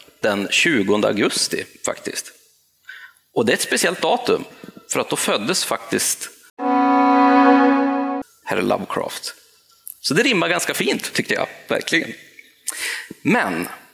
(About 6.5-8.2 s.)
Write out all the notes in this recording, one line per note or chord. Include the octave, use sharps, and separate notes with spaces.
B3 C#4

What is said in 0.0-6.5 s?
den 20 augusti faktiskt. Och det är ett speciellt datum, för att då föddes faktiskt